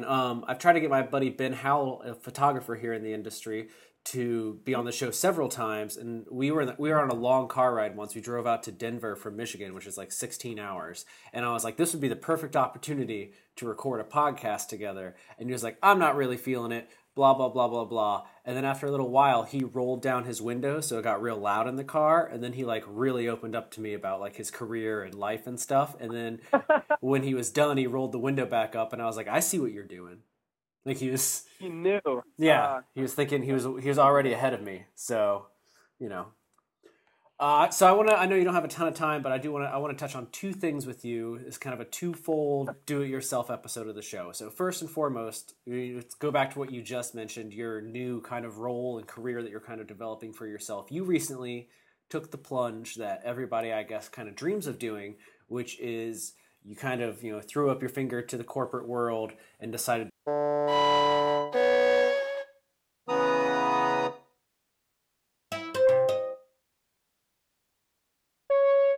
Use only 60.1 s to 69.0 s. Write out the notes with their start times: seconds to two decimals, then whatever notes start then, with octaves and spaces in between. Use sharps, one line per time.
60.27 D3
60.70 B5
61.54 B3 C#5
63.09 C#3 E3 B3 B4 A#5 D#6
65.52 E4
65.74 C5
65.89 C3
66.09 D#5
68.50 C#5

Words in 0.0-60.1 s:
Um, I've tried to get my buddy Ben Howell, a photographer here in the industry, to be on the show several times. And we were the, we were on a long car ride once. We drove out to Denver from Michigan, which is like 16 hours. And I was like, this would be the perfect opportunity to record a podcast together. And he was like, I'm not really feeling it. Blah blah blah blah blah. And then after a little while, he rolled down his window, so it got real loud in the car. And then he like really opened up to me about like his career and life and stuff. And then when he was done, he rolled the window back up, and I was like, I see what you're doing. Like he was, He knew. yeah, Uh, he was thinking he was he was already ahead of me. So, you know. Uh, so I want to. I know you don't have a ton of time, but I do want to. I want to touch on two things with you. It's kind of a twofold do-it-yourself episode of the show. So first and foremost, let's go back to what you just mentioned. Your new kind of role and career that you're kind of developing for yourself. You recently took the plunge that everybody, I guess, kind of dreams of doing, which is you kind of you know threw up your finger to the corporate world and decided